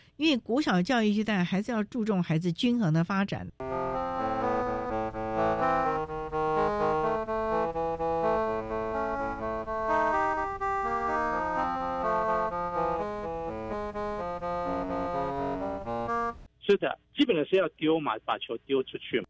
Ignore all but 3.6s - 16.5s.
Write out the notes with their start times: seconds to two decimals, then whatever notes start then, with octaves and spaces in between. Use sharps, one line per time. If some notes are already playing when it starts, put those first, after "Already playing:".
Already playing: C3
3.70 F3
3.94 C4
4.18 A2
4.42 B3
4.65 A2
4.89 A2
5.13 A2
5.37 E3
5.61 C4
5.84 D#3
6.08 D#3
6.31 D#3
6.56 G#3
6.79 D#3
7.03 A3
7.27 A3
7.51 E3
7.74 E3
7.99 E3
8.22 A3
8.46 A2
8.69 A3
8.93 C#4
9.18 A2
9.41 A3
9.66 A3
9.89 D#4
10.13 G4
10.37 G4
10.60 G4
10.84 A#3
11.08 D#4
11.32 F3
11.56 C4
11.79 F3
12.03 A3
12.27 F3
12.50 F3
12.75 E3
12.99 G#3
13.23 E3
13.46 A2
13.69 G#3
13.94 G#3
14.18 F3
14.41 F3
14.65 F#2
14.88 F3
15.13 C#3
15.36 F#2
15.60 G3
15.84 A#2
16.07 A#3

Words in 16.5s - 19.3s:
是的，基本的是要丢嘛，把球丢出去。